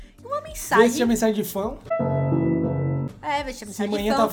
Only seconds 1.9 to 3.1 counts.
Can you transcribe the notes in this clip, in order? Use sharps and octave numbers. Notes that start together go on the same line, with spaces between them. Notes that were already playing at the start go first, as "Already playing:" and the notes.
Already playing: E5
F#1
F#2 E3
F#1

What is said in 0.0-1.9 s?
Uma Vê mensagem. se tinha mensagem de fã.